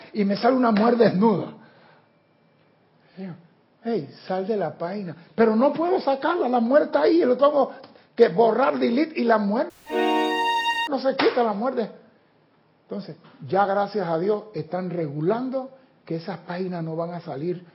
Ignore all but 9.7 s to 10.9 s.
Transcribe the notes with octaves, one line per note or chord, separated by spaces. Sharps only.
A#3 D#4 F#4 A#5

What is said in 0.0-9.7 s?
y me sale una mujer desnuda. Hey, sal de la página. Pero no puedo sacarla, la mujer está ahí, lo tengo que borrar, delete y la mujer